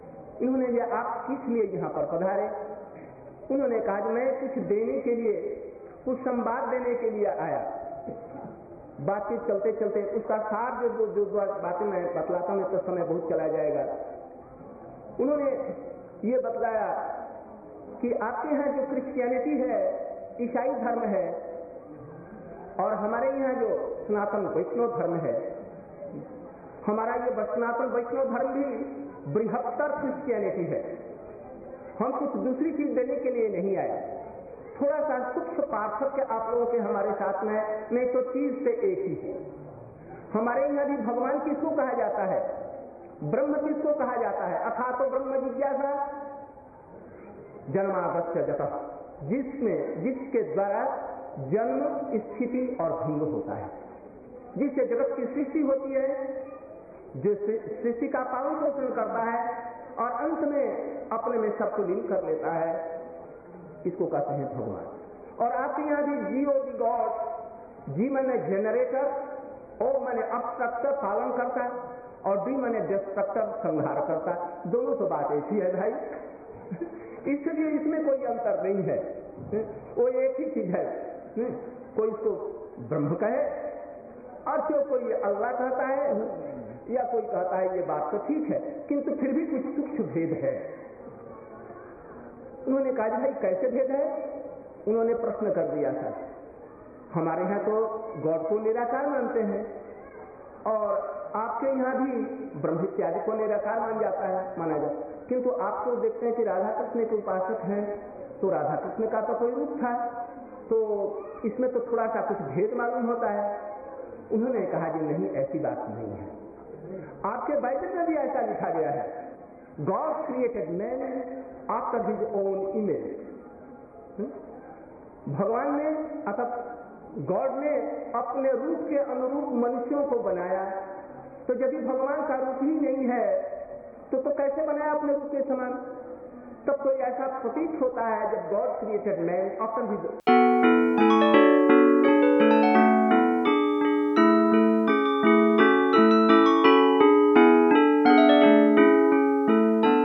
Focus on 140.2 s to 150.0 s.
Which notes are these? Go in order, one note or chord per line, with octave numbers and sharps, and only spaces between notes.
B3 F#4 A4 F#5
B3 E4 A4
A3 E4 A4 G#5
C#6
D5
D4 F#4 A4 C#5
B3 D4 F#4 A4
D4 G#4 C#5
B4
A3 D4 A4 C#5
A5
F#5
A3 C#4 F#4 F#5
B3 E4 A4
D4 G#4 D6
D4 G#4
A3 E4 G#4 E6
A3 E4 A4
C#4 G#4 D6
D6
A3 E4 G#4
C#4 F#4 A4 D6
A3 E4 A4 E6
E6
C#4 E4 A4 D6
C#6
C#4 F#4 A4 B5
D4 G#4
B3 E4 G#4 G#5
D4 A4
B3 D4 G#4 F#5
E5
D5
A3 D4 G#4 E5
C#4 E4 G#4
C#4 G#4
A3 E4 A4
B3 D4 A4 A5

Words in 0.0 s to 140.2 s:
इन्होंने ये आप किस लिए यहाँ पर पधारे? उन्होंने कहा कि मैं कुछ देने के लिए कुछ संवाद देने के लिए आया। बातचीत चलते चलते उसका सार जो जो, जो बातें मैं बतलाता हूँ तो समय बहुत चला जाएगा। उन्होंने ये बतलाया कि आपके यहाँ जो क्रिश्चियनिटी है ईसाई धर्म है और हमारे यहाँ जो सनातन वैष्णव धर्म है हमारा ये सनातन वैष्णव धर्म भी बृहत्तर क्रिश्चियनिटी है। हम कुछ दूसरी चीज़ देने के लिए नहीं आए। थोड़ा सा सूक्ष्म पार्थक्य आप लोगों के हमारे साथ में नहीं तो चीज़ से एक ही है। हमारे यहाँ भी भगवान किसको कहा जाता है। ब्रह्म किसको कहा जाता है। अथा तो ब्रह्म जिज्ञासा। जन्मागस्य जत। जिसमें, जिसके द्वारा जन्म, स्थिति और भंग होता है। जिससे जगत की सृष्टि होती है जो सृष्टि का पालन पोषण करता है और अंत में अपने में सबको लीन कर लेता है। इसको कहते हैं भगवान। और आपके यहाँ भी जीओ दी गॉड जी मैंने जेनरेटर ओ मैंने अबस्ट्रक्टर पालन करता और डी मैंने डिस्ट्रक्टर संहार करता दोनों तो बात एक ही है भाई इसलिए इसमें कोई अंतर नहीं है। वो एक ही चीज़ है। कोई इसको ब्रह्म कहे, और क्यों कोई अल्लाह कहता है? या कोई कहता है ये बात तो ठीक है, किंतु फिर भी कुछ सूक्ष्म भेद है। उन्होंने कहा भाई, कैसे भेद है? उन्होंने प्रश्न कर दिया था हमारे यहाँ तो गॉड को निराकार मानते हैं, और आपके यहाँ भी ब्रह्म इत्यादि को निराकार मान जाता है, माना जाता किंतु आप तो देखते हैं कि राधा कृष्ण के उपासक हैं तो राधा कृष्ण का तो कोई रूप था तो इसमें तो थोड़ा सा कुछ भेद मालूम होता है। उन्होंने कहा कि नहीं, ऐसी बात नहीं है। आपके बाइबल में भी ऐसा लिखा गया है। God created man after his own image भगवान ने अतः गॉड ने अपने रूप के अनुरूप मनुष्यों को बनाया। तो यदि भगवान का रूप ही नहीं है तो तो कैसे बनाया अपने रूप के समान? तब कोई ऐसा प्रतीत होता है जब God created man after his